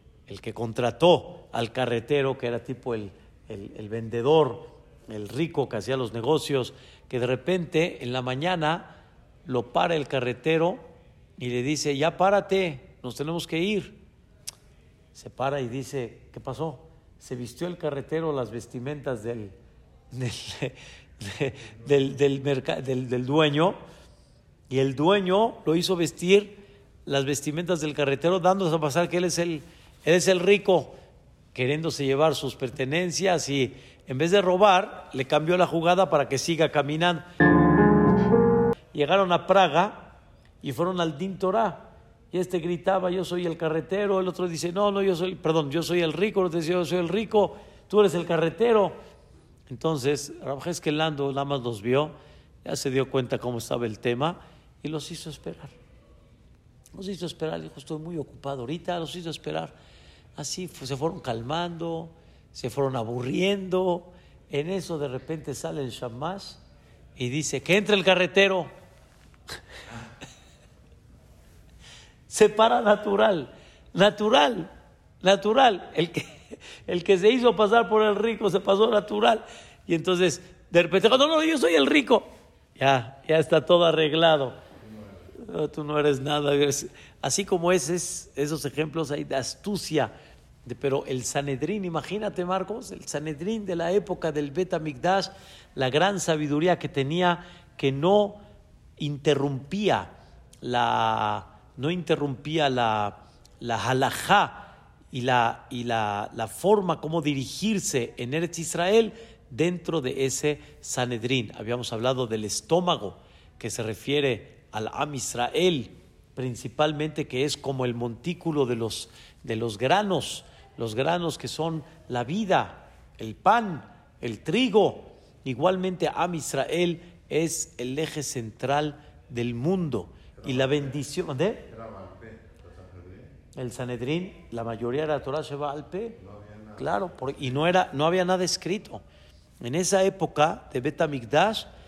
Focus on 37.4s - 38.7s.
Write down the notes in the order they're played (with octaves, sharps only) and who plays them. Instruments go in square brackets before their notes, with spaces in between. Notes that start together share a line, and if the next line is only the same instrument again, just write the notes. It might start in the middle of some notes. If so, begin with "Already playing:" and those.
Already playing: [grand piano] D#2 D3 F3 G#3 G#6 A6
D#2
G#3
B1
A#3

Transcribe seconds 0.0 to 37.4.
el que contrató al carretero, que era tipo el, vendedor, el rico que hacía los negocios, que de repente en la mañana lo para el carretero y le dice, ya párate, nos tenemos que ir. Se para y dice, ¿qué pasó? Se vistió el carretero las vestimentas del, del, del, del dueño y el dueño lo hizo vestir las vestimentas del carretero dándose a pasar que él es el, él es el rico queriéndose llevar sus pertenencias y en vez de robar, le cambió la jugada para que siga caminando.